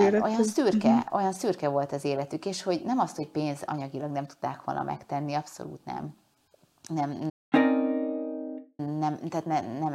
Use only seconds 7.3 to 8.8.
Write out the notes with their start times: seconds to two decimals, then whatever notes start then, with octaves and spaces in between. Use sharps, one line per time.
7.54 C4 C#4 D#4 A#4 D5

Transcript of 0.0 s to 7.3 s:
életük? olyan szürke, uh-huh. olyan szürke volt az életük, és hogy nem azt, hogy pénz anyagilag nem tudták volna megtenni, abszolút nem. Nem,